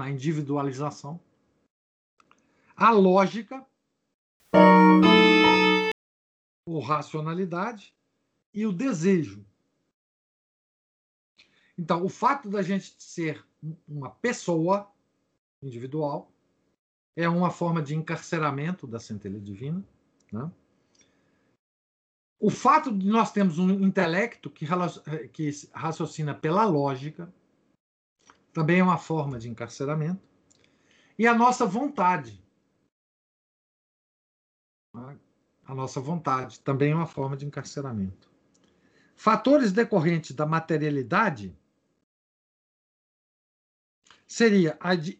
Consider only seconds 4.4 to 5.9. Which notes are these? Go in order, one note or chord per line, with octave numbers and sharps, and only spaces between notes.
F#3 D#4 A#4 D5 C#6
A3 E4 A4 D#6 E6
A5 A#5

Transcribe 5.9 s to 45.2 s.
ou racionalidade e o desejo. Então, o fato da gente ser uma pessoa individual é uma forma de encarceramento da centelha divina. Né? O fato de nós termos um intelecto que, que raciocina pela lógica também é uma forma de encarceramento. E a nossa vontade. A nossa vontade também é uma forma de encarceramento. Fatores decorrentes da materialidade seria a de